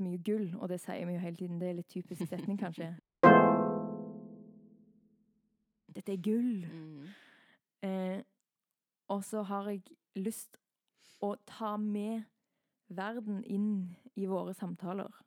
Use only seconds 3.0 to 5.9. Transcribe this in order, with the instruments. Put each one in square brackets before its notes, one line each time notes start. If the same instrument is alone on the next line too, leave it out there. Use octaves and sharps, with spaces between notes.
[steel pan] E3 G#3 A3 B3 F4 C5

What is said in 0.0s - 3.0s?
mye gull, og det sier vi jo hele tiden. Det er litt typisk setning, kanskje.